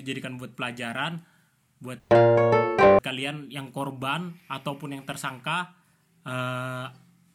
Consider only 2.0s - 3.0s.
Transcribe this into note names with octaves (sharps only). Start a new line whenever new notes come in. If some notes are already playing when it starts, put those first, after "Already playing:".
A#2 F5
C#5
A4
G2 C4 G4